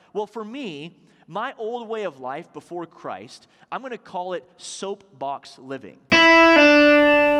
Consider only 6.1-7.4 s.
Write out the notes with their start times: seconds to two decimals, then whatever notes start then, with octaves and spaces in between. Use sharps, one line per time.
6.13 E4
6.56 D4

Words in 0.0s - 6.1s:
Well, for me, my old way of life before Christ, I'm going to call it soapbox living.